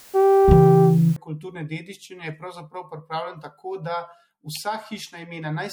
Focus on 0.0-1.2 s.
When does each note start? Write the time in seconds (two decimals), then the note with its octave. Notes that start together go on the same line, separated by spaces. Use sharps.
0.16 G4
0.48 C#3 E3